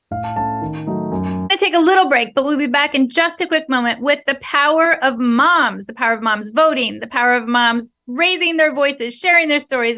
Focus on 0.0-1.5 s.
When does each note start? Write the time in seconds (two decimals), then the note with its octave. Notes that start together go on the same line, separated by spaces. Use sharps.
0.11 A2 F5
0.24 A5
0.36 A3 C#4 A5
0.62 D#3
0.87 F#3 A3 D#4
1.12 F#2